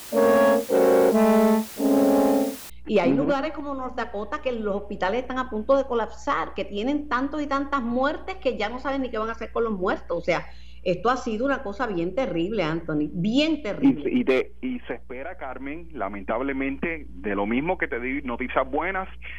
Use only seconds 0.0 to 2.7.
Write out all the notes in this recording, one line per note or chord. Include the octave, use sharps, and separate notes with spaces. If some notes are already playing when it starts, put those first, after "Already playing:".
A3 A#3 C4 C#4 A#4 C#5
G3 A3 C#4 F#4 A#4 C5
G#3 A3
G#3 A3 C4 C#4